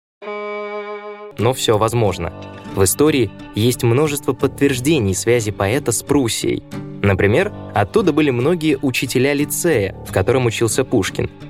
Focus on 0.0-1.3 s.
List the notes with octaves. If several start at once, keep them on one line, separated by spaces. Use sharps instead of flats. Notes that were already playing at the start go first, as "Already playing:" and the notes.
G#3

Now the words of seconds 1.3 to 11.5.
но все возможно. В истории есть множество подтверждений связи поэта с Пруссией. Например, оттуда были многие учителя лицея, в котором учился Пушкин,